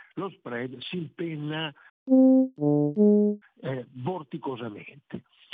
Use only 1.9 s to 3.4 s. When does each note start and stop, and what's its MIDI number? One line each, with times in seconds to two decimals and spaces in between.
2.09 2.41 60
2.60 2.87 50
2.97 3.30 56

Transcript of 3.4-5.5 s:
eh, vorticosamente.